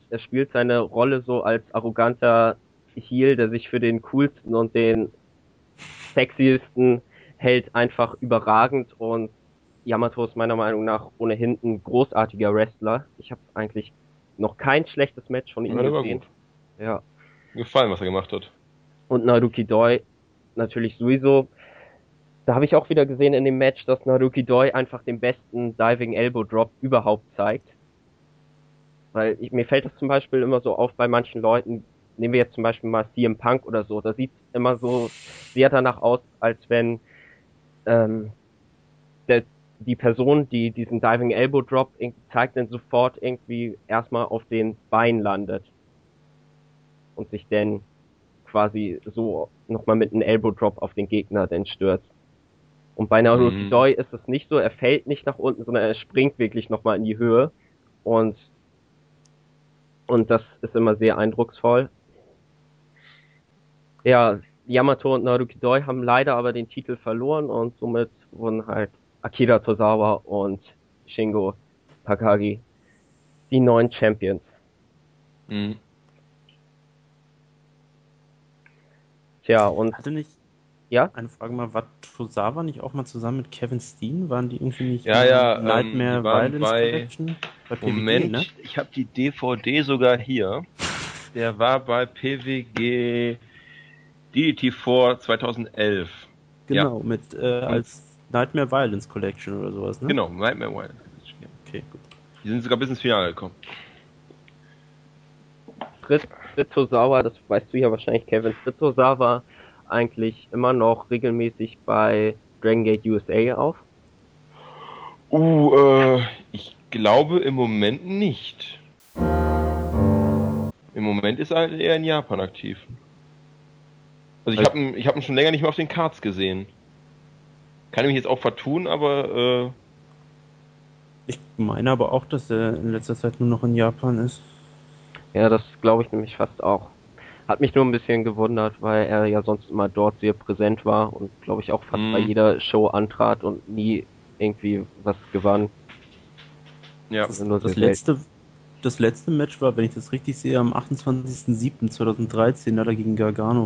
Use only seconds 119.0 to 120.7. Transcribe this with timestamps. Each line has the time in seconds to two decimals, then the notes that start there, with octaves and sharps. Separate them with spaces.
119.16 D#2 F3
119.92 D2 G2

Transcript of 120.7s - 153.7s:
Im Moment ist er eher in Japan aktiv. Also ich habe ihn, ich hab ihn schon länger nicht mehr auf den Cards gesehen. Kann ich mich jetzt auch vertun, aber äh, Ich meine aber auch, dass er in letzter Zeit nur noch in Japan ist. Ja, das glaube ich nämlich fast auch. Hat mich nur ein bisschen gewundert, weil er ja sonst immer dort sehr präsent war und glaube ich auch fast Mhm. bei jeder Show antrat und nie irgendwie was gewann. ja. Also nur Das sehr letzte, das letzte Match war, wenn ich das richtig sehe, am 28.07.2013 hat er gegen Gargano